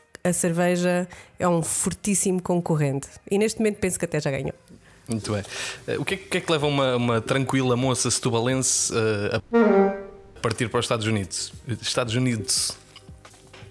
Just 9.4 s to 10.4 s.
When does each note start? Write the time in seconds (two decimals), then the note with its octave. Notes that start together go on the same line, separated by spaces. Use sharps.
9.53 A#3
9.62 G#3
9.68 G3